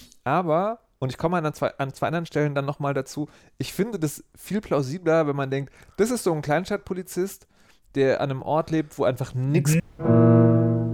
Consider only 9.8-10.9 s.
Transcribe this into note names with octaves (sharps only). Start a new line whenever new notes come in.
A#2 E3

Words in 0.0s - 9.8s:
Aber, und ich komme an zwei, an zwei anderen Stellen dann nochmal dazu, ich finde das viel plausibler, wenn man denkt, das ist so ein Kleinstadtpolizist, der an einem Ort lebt, wo einfach nichts Mhm.